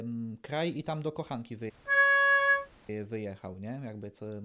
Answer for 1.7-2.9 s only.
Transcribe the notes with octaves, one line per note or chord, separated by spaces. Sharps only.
C#5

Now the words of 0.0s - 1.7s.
kraj i tam do kochanki